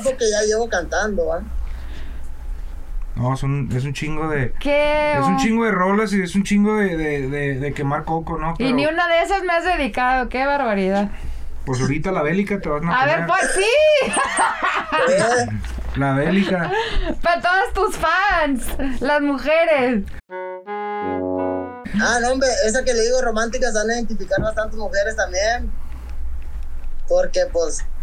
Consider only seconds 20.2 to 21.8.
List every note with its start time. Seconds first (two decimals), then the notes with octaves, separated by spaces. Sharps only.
20.31 F#3
20.67 G#3
21.03 F#2
21.38 B3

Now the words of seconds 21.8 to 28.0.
Ah, no, hombre, esa que le digo románticas van a identificar bastantes mujeres también. Porque, pues,